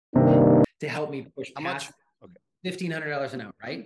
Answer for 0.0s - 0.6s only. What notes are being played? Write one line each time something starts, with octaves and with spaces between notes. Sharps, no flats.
G2 C3 D#3 A#3 D4